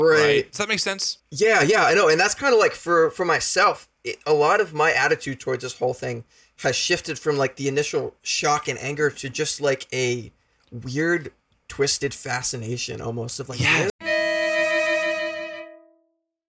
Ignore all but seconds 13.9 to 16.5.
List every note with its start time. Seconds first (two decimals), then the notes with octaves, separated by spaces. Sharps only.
14.01 E4 D#5